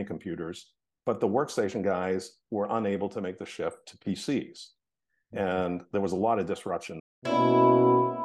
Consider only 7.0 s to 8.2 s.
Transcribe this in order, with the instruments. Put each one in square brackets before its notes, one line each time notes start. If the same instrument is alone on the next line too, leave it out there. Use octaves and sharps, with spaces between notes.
[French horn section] B2 A#3 C#4 F#4 [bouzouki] E4